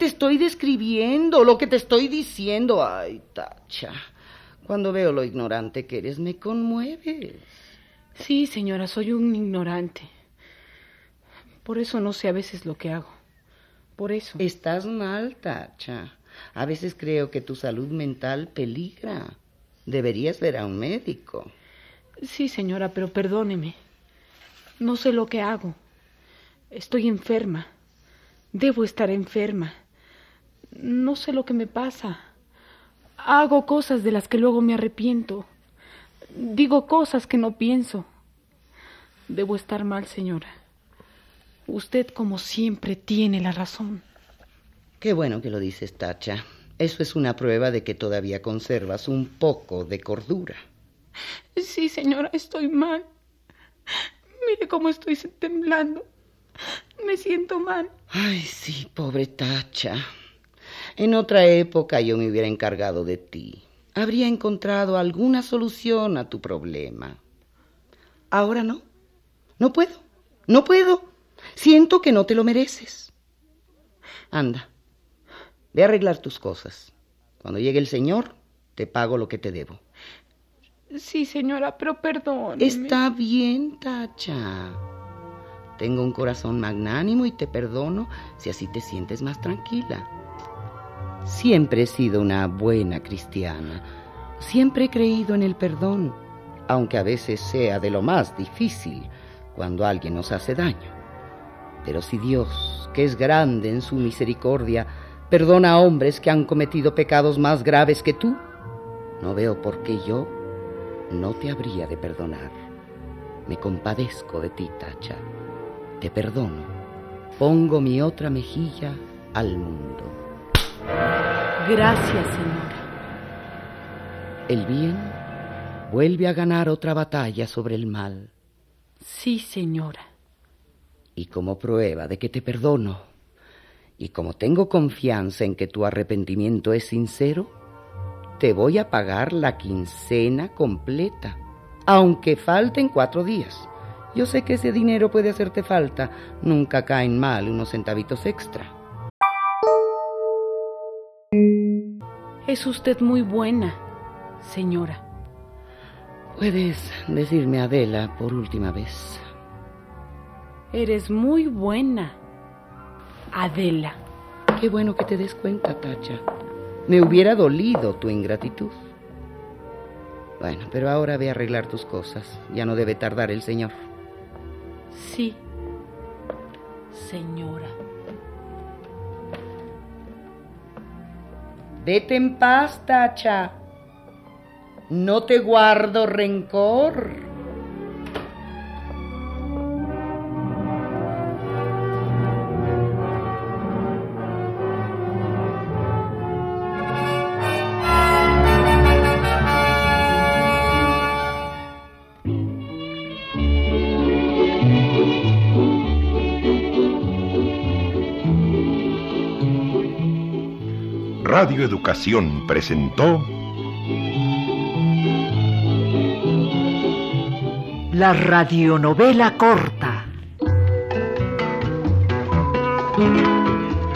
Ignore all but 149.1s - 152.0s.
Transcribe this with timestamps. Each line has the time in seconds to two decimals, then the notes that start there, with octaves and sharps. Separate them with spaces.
149.21 G5 B5 D6
149.63 A4 D#5
151.33 G#3